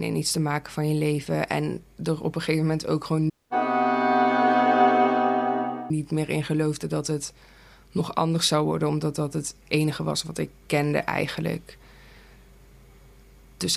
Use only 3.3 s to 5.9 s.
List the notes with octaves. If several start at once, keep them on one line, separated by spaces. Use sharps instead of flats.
C3 B3 D#4 F#4 G4 A4